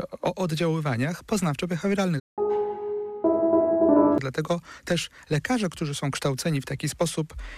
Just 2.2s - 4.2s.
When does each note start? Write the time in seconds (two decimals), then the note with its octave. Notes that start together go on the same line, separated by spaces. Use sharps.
2.38 G#4
3.24 E4
3.53 E4
3.81 E4
3.89 D4
3.96 E4